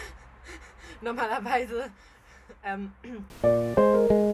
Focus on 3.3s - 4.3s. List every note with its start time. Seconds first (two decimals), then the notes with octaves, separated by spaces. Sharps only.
3.44 A#2 D5
3.77 G#3 C5
3.94 A#4
4.10 G#3